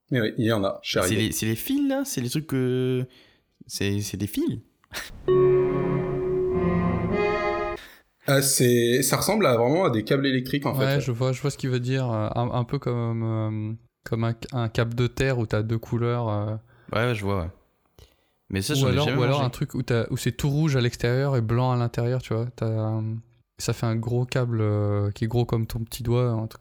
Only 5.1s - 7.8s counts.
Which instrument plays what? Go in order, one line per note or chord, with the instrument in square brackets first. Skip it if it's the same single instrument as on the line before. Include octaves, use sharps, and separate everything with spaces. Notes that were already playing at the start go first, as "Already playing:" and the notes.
[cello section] C#3 F3 G#3 [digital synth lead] F#4
[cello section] E2 A2 F3
F4 G#4 D#5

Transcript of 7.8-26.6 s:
Ah, c'est, ça ressemble à vraiment à des câbles électriques en ouais, fait. je vois, je vois ce qu'il veut dire. euh, Un, un peu comme euh, comme un, un câble de terre où t'as deux couleurs. euh, Ouais, ouais, je vois, ouais. Mais ça, ou ai alors, jamais ou alors mangé. un truc où, t'as- où c'est tout rouge à l'extérieur et blanc à l'intérieur, tu vois. T'as, euh, ça fait un gros câble euh, qui est gros comme ton petit doigt, un truc